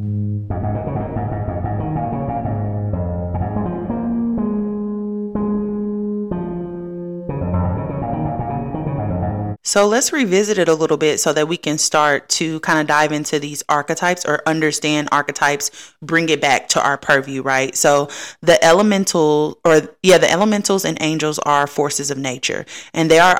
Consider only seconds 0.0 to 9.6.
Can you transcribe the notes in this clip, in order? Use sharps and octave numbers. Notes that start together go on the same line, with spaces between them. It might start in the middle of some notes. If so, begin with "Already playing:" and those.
Already playing: G#2
F2
G#2
A#2
C#3
G#2
A#2
G#2
G#2
F2
G#2
D#3
A#2
C#3
A#2
G#2
F2
A#2
G#2
G#3
F3
A#3
G#3
G#3
F3
C#3
F2
F2
G#2
C#3
C#3
A#2
D#3
A#2
A#2
C#3
D#3
C#3
G#2
F2
G#2